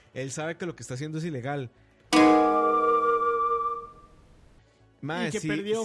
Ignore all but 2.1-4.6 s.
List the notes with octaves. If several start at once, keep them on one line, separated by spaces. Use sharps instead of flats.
G#3 B3 D#4 A#4 D6